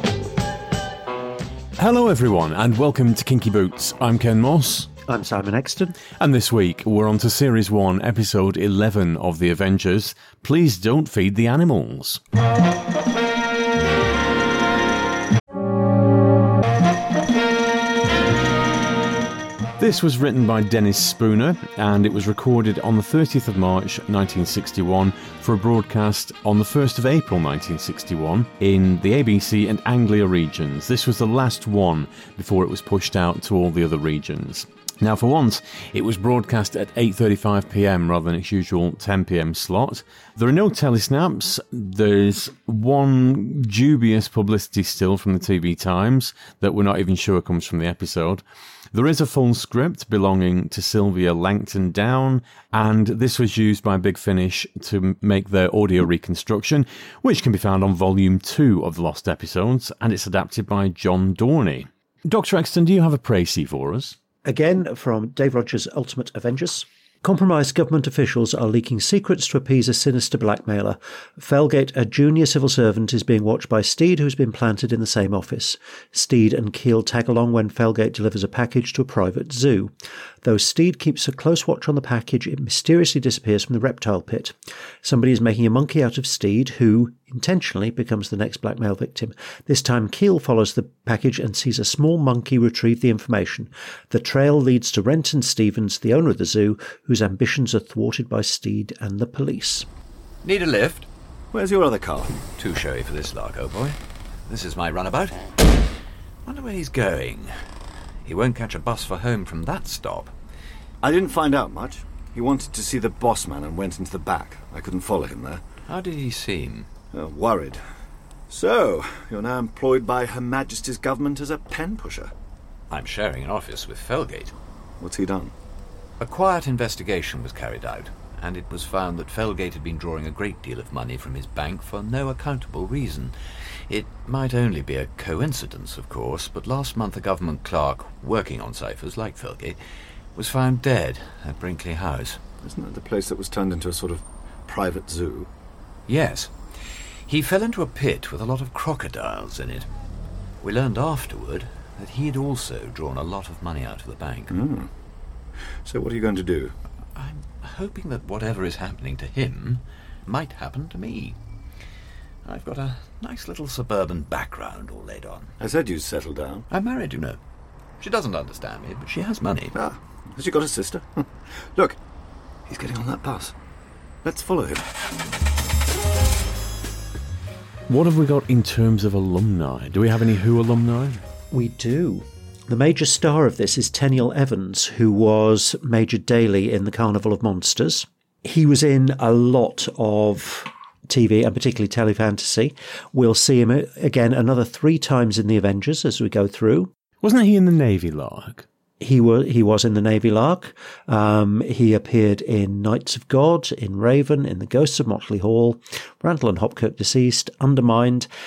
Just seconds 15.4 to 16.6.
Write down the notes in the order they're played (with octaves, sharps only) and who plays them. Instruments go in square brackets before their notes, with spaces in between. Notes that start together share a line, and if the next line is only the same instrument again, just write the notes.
[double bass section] A2 G3 C#4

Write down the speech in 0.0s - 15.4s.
Hello, everyone, and welcome to Kinky Boots. I'm Ken Moss, I'm Simon Exton. and this week we're on to Series 1, Episode 11 of The Avengers Please Don't Feed the Animals.